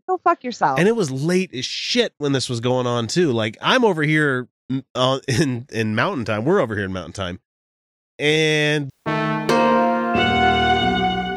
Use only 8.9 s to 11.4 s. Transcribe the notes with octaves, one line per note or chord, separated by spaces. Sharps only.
D#3 A3
A#3 F4 C5
D#1 G4 F#5 E7
B1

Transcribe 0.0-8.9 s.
Go fuck yourself. and it was late as shit when this was going on too. Like I'm over here uh, in in Mountain Time. We're over here in Mountain Time, and